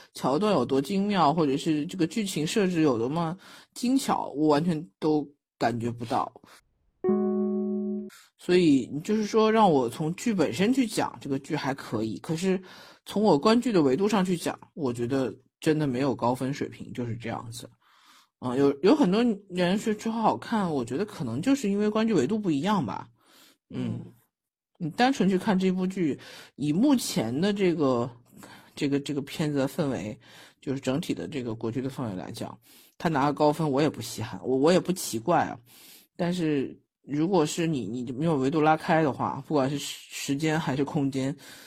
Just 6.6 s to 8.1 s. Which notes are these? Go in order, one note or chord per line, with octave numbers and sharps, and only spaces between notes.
G#3 F#4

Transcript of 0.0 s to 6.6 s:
桥段有多精妙，或者是这个剧情设置有多么精巧，我完全都感觉不到。